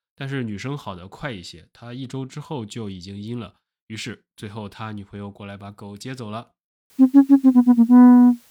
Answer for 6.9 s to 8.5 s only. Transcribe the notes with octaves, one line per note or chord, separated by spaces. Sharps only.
C4
C#4
C#4
C4
B3
B3
A#3
B3